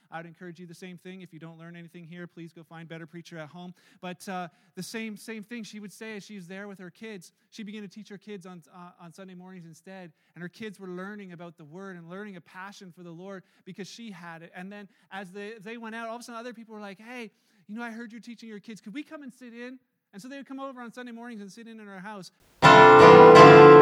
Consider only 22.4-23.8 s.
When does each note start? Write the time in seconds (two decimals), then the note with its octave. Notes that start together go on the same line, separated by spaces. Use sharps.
22.62 C3 G3 D4 F4 A4
22.99 A2 E3 G3 B3 F4
23.35 D3 F3 A3 E4 F4